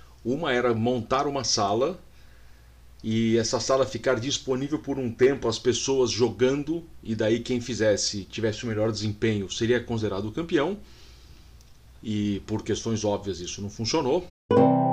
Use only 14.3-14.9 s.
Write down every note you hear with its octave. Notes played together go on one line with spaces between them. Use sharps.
B4
C3 E3 G3 C5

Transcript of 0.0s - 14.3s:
Uma era montar uma sala e essa sala ficar disponível por um tempo as pessoas jogando e daí quem fizesse tivesse o melhor desempenho seria considerado campeão. E por questões óbvias isso não funcionou,